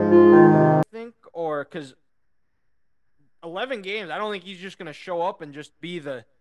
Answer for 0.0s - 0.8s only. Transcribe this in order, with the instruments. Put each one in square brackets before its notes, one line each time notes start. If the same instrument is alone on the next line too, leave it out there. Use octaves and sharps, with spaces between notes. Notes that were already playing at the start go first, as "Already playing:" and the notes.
Already playing: [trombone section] G#2 G#3 [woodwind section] F3
[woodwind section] F4
D#3
C3